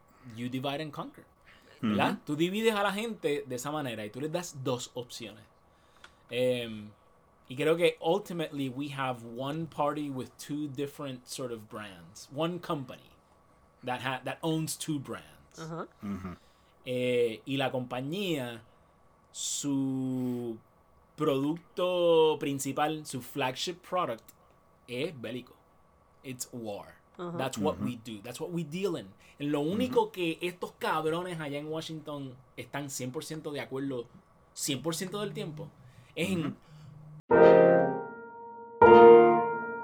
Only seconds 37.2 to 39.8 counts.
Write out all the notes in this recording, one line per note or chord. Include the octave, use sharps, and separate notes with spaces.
C#3 F3 G#3 C4 G4 A#4
D#3 A#3 F4 A#4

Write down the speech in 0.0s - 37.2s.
you divide and conquer. ¿Verdad? Tú divides a la gente de esa manera y tú les das dos opciones. Em, y creo que ultimately we have one party with two different sort of brands. One company that, ha- that owns two brands. Eh, y la compañía, su producto principal, su flagship product, es bélico. It's war. That's what we do. That's what we deal in. En lo único que estos cabrones allá en Washington están 100% de acuerdo 100% del tiempo es en,